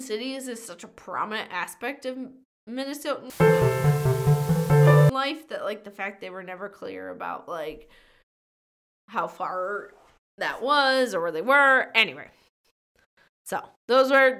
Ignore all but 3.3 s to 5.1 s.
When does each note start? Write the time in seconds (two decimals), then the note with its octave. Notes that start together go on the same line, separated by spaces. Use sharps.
3.40 E3 A4 C5
3.62 C3
3.84 D3
4.05 C3
4.27 D3
4.49 E3
4.70 D3 A4 C5
4.86 B4 D5